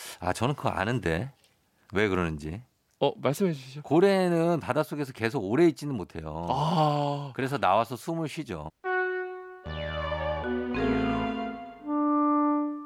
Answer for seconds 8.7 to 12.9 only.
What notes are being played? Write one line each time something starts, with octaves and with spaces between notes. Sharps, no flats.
F#4
D#2 D5
B3 F#4
A1 A3 C4 G#4 A#4 F5
D4